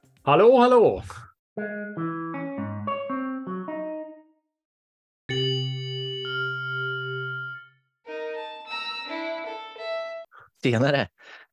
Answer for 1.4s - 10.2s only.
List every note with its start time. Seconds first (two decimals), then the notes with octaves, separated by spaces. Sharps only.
1.57 G#3
1.97 E3
2.34 C#4
2.58 G#2
2.87 C#5
3.10 C4
3.47 F#3
3.68 D#4
5.29 C3 G4 A6 C#7 F#7
6.25 F6
8.05 D#4 A#4
8.36 A5
8.67 A#5 E6
9.07 D4 E4
9.46 A4
9.77 E5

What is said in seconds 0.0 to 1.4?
Hallå, hallå!